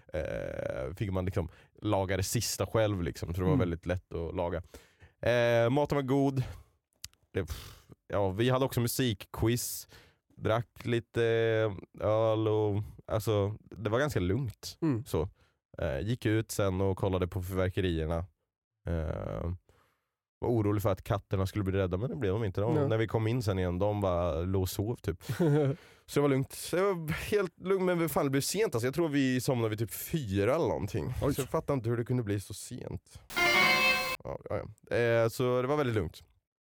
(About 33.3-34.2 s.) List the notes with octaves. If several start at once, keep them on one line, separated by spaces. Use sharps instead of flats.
F4
D5
F#4
C5